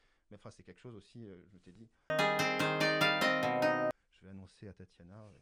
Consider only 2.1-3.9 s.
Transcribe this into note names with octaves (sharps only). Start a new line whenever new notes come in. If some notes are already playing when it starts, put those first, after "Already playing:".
Already playing: D#3 C4 D#4
G3 G#4
C4 C5
D#3 C5
D#4 D5
G3 F5
C4 D#5
B2
D#4